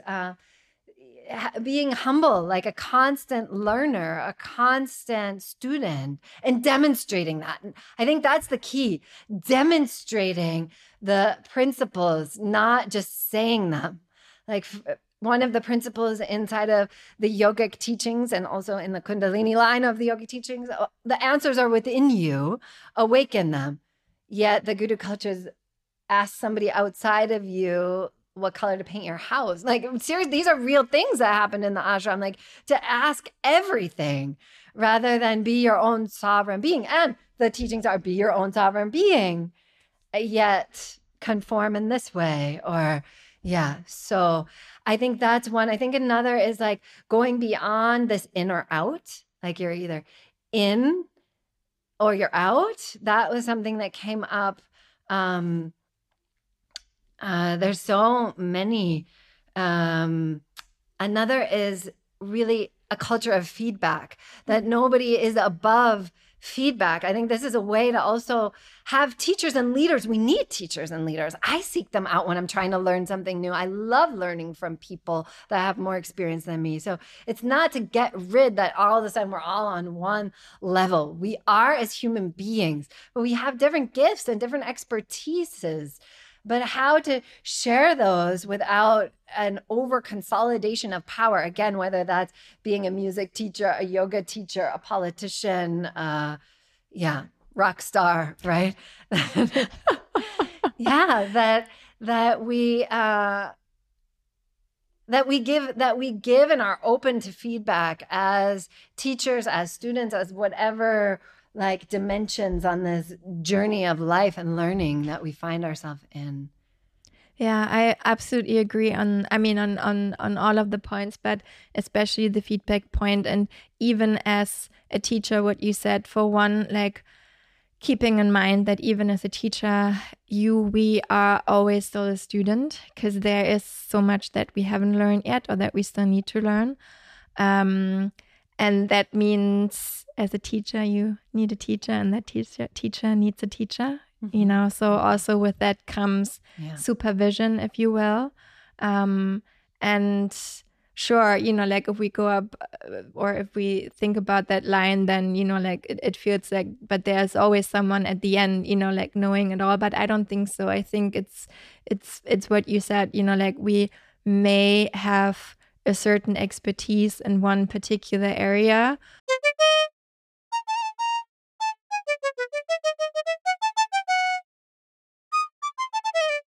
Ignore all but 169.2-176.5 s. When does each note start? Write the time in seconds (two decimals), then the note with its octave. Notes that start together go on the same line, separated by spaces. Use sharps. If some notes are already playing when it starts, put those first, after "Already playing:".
169.28 C5
169.43 D5
169.59 D#5
170.52 A#5
170.68 A5
170.76 A#5
170.82 A5
170.99 A#5
171.60 A5
171.91 G#5
172.07 D5
172.23 C#5
172.38 B4
172.53 D5
172.69 E5
172.84 D#5
172.99 D#5
173.15 D#5
173.26 E5
173.46 F#5
173.62 A5
173.77 A5
173.93 G5
174.08 F#5
175.33 D#6
175.62 D6
175.78 C6
175.93 A5
176.04 A5
176.14 E5
176.21 D#5
176.29 D5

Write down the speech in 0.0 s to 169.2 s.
Uh, being humble, like a constant learner, a constant student, and demonstrating that. I think that's the key demonstrating the principles, not just saying them. Like one of the principles inside of the yogic teachings and also in the Kundalini line of the yogic teachings, uh, the answers are within you, awaken them. Yet the Guru cultures ask somebody outside of you what color to paint your house. Like, seriously, these are real things that happened in the ashram. Like, to ask everything rather than be your own sovereign being. And the teachings are be your own sovereign being, yet conform in this way. Or, yeah. So I think that's one. I think another is like going beyond this in or out. Like, you're either in or you're out. That was something that came up. Um, uh, there's so many. Um, another is really a culture of feedback that nobody is above feedback. I think this is a way to also have teachers and leaders. We need teachers and leaders. I seek them out when I'm trying to learn something new. I love learning from people that have more experience than me. So it's not to get rid that all of a sudden we're all on one level. We are as human beings, but we have different gifts and different expertises but how to share those without an over consolidation of power. Again, whether that's being a music teacher, a yoga teacher, a politician, uh, yeah, rock star, right? yeah, that that we uh, that we give that we give and are open to feedback as teachers, as students, as whatever like dimensions on this journey of life and learning that we find ourselves in. Yeah, I absolutely agree on I mean on on on all of the points, but especially the feedback point and even as a teacher what you said for one like keeping in mind that even as a teacher you we are always still a student because there is so much that we haven't learned yet or that we still need to learn. Um, and that means as a teacher, you need a teacher, and that teacher teacher needs a teacher. Mm-hmm. You know, so also with that comes yeah. supervision, if you will, um, and sure, you know, like if we go up uh, or if we think about that line, then you know, like it, it feels like, but there's always someone at the end, you know, like knowing it all. But I don't think so. I think it's it's it's what you said. You know, like we may have a certain expertise in one particular area